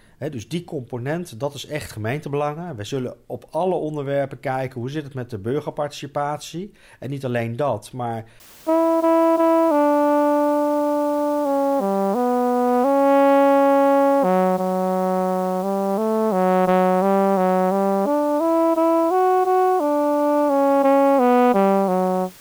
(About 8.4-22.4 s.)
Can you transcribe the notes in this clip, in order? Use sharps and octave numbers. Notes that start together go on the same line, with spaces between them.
E4
E4
E4
D4
C#4
G3
B3
C#4
F#3
F#3
G3
A3
F#3
F#3
G3
F#3
G3
D4
E4
E4
F#4
F#4
D4
C#4
C#4
B3
G3
F#3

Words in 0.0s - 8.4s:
Dus die component, dat is echt gemeentebelangen. We zullen op alle onderwerpen kijken hoe zit het met de burgerparticipatie. En niet alleen dat, maar